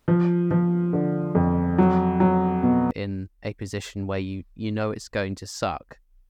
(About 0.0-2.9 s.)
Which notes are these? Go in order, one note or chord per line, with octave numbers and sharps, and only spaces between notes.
F3
F3
D3
F2
F#3
F#3
B2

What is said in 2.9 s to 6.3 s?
in a position where you you know it's going to suck,